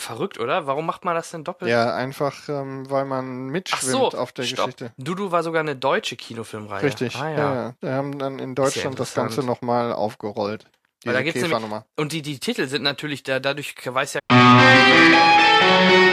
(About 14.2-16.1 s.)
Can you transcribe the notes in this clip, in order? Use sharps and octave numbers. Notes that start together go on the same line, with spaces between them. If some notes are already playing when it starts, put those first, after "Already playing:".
B2
C4
G4
E3
G#5
A4
F#3
F#4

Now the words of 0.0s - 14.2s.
Verrückt, oder? Warum macht man das denn doppelt? Ja, einfach, ähm, weil man mitschwimmt so, auf der stopp. Geschichte. Dudu war sogar eine deutsche Kinofilmreihe. Richtig. Ah, ja. ja. Ja, Wir haben dann in Deutschland das. Ganze nochmal aufgerollt. Weil da Diese gibt's nämlich, und die, die Titel sind natürlich, da, dadurch weiß ja